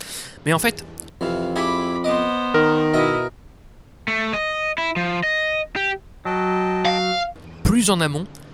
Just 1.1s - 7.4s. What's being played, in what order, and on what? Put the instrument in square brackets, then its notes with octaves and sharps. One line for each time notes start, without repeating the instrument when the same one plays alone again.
[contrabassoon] F2 [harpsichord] C3 E3 [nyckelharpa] F5
[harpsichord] E4 G4 G#4 [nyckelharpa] B5 D6
[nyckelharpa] B3 C5 [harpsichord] D#5 D6
[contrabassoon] D#3 [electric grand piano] A#4
[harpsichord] B2 E5 A#5 [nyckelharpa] E4 D#5
[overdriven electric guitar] A3
D#5
E4
F3
D#5
G4
[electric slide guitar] F#3 [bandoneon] D#5 G5 A5
[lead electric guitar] F5